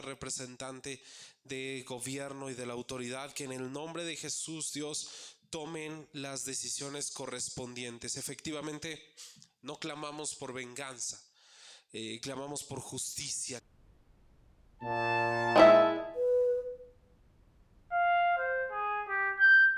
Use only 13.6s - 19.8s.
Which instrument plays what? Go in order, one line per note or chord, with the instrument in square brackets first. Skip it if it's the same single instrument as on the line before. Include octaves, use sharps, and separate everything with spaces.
[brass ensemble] A#2 A5
[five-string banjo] G#3 E4 E5
[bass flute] B4
[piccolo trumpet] F5
C5
G#4
G4
G6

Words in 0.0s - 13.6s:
representante de gobierno y de la autoridad, que en el nombre de Jesús, Dios, tomen las decisiones correspondientes. Efectivamente, no clamamos por venganza, eh, clamamos por justicia,